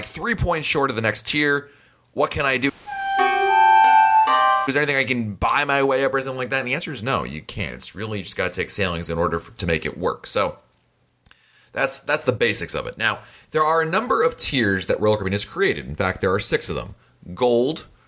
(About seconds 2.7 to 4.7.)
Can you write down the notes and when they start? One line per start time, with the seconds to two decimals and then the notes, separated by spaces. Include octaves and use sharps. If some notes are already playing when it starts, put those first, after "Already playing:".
2.88 G5
3.19 F#4 G4 D#6
3.48 A5
3.84 F#5
4.27 D5 D#5 G5 B5 C6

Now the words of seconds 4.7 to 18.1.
Is there anything I can buy my way up or something like that? And the answer is no, you can't. It's really just got to take sailings in order for, to make it work. So that's that's the basics of it. Now there are a number of tiers that Royal Caribbean has created. In fact, there are six of them: gold,